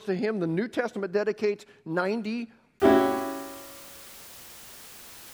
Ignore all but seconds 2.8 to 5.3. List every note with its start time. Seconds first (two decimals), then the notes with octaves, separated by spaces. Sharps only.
2.82 C#4 E4 F#4 G4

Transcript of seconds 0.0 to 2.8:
to him, the New Testament dedicates 90